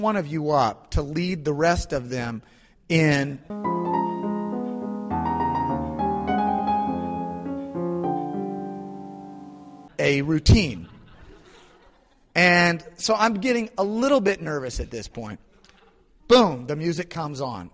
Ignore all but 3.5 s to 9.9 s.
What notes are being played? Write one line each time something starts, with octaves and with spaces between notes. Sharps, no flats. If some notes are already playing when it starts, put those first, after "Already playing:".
Already playing: G#3
F3 B5
A5
G#3 A#5
G#3
B3
G#3
E2 A5
A#5
C#3 A#5
A#5
D#2
G3 G#5
G#3 F#5
G#5
G5
G#3
G#5
F2
F2
C#4
F3
D3 G5
G3